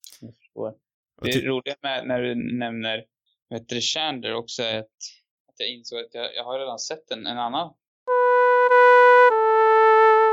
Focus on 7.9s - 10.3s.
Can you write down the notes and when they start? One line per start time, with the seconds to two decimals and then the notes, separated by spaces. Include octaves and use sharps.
8.09 B4
8.70 B4
9.31 A4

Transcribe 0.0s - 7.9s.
Jag förstår. Det ty- roliga med när du nämner vet du, Chandler också är att, att jag insåg att jag, jag har redan sett en, en annan